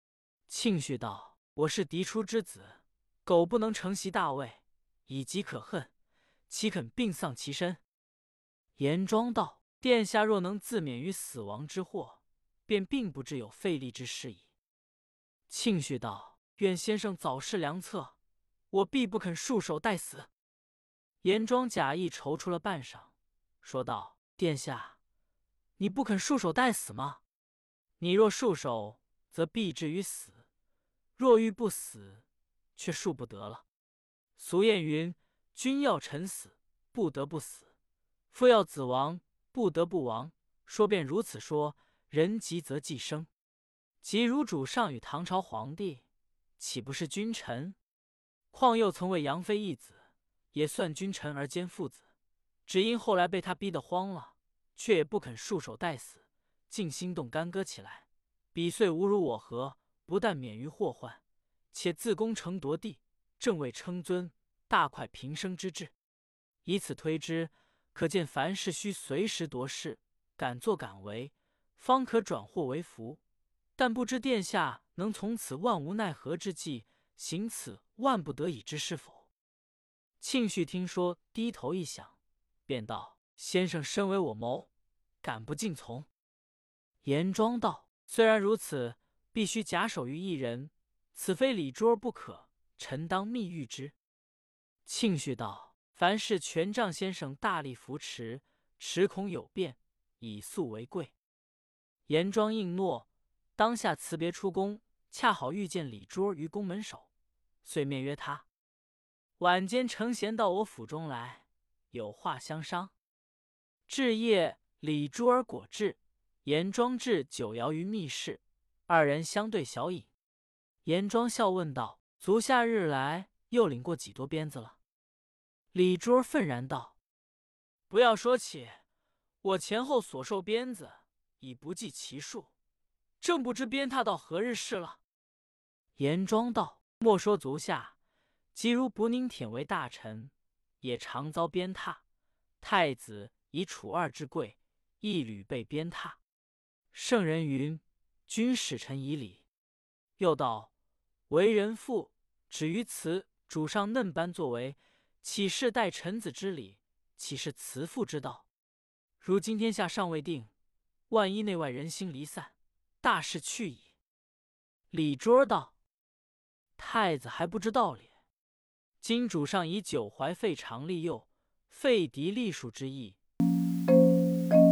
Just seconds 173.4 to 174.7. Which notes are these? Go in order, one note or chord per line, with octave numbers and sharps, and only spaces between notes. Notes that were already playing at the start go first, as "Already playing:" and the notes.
Already playing: F3 A#3 C#4
F3 A#3 C#4 C5
F3 A#3 C#4 D#5